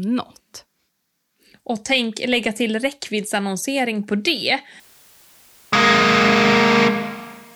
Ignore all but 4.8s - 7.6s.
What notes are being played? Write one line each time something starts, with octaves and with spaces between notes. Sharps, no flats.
G#3 A#3